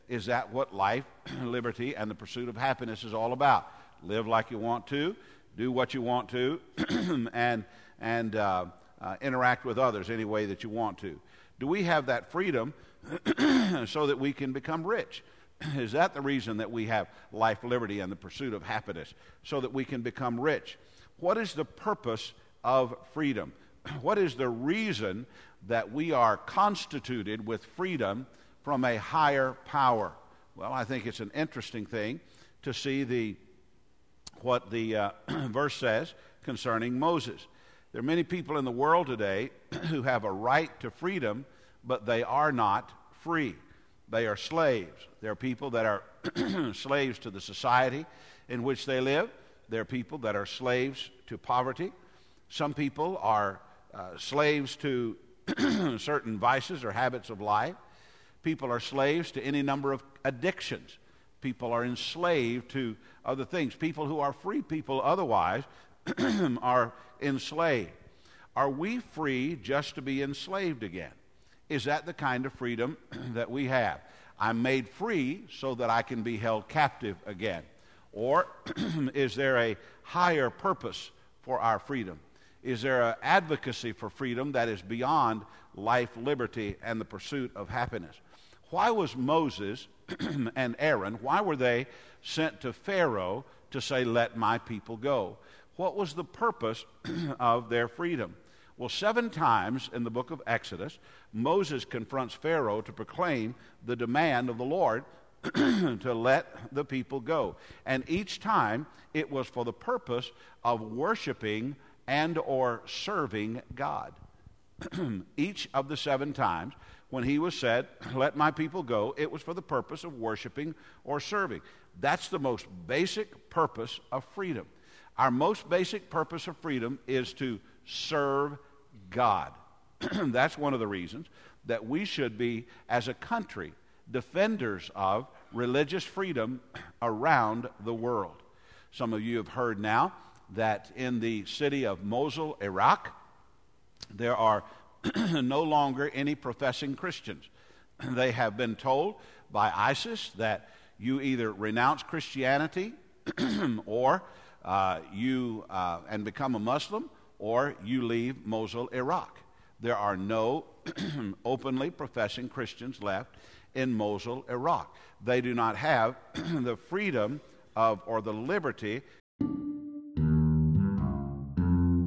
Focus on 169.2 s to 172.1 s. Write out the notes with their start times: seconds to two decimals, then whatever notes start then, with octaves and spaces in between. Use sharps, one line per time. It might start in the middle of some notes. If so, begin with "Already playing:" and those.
169.41 D4
170.17 D#2
170.75 G2
170.98 C#2
171.57 F2